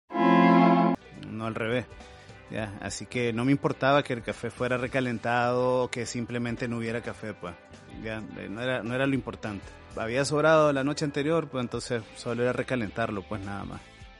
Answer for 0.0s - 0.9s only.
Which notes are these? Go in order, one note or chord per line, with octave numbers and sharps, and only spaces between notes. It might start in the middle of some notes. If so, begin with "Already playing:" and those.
F3 A3 C4 C#4 E4 F4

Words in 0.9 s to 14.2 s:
no al revés. Ya, así que no me importaba que el café fuera recalentado que simplemente no hubiera café, pues. Ya, no era, no era lo importante. Había sobrado la noche anterior, pues entonces solo era recalentarlo, pues nada más.